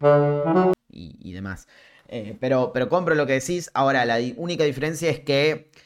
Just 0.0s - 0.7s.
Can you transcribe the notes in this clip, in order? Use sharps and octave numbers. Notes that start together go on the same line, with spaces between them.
D3
E3
F#3